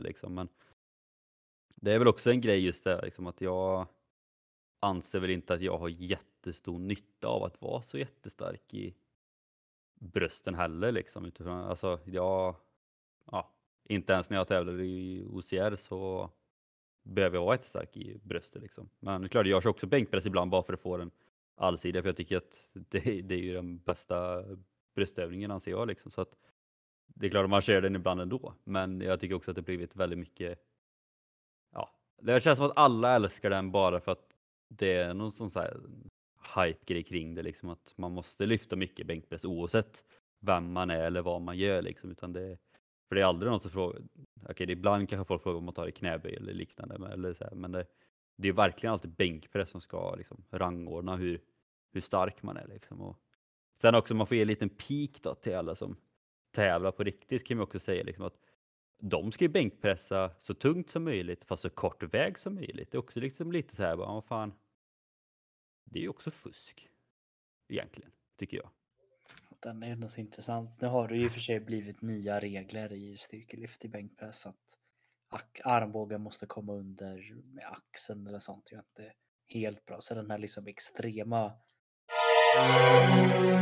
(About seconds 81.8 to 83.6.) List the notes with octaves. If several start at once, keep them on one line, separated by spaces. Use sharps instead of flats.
A#4 D#5 F5 A5 B5
C3 B4 G5 B5 C#6 C7
F#3
F#3